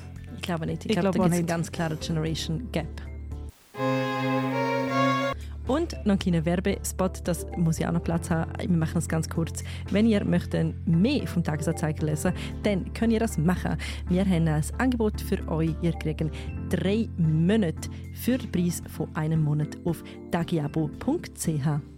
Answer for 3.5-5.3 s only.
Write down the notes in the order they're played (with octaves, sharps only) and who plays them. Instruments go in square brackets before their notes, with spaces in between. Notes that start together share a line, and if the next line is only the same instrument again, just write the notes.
[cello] C3 [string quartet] G#4 C5
[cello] C3
[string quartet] A#4 C#5
[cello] C3 [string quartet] C#5 F5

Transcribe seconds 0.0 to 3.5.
Ich glaube nicht. Ich, Ich glaube, glaube da gibt es einen ganz klaren Generation Gap.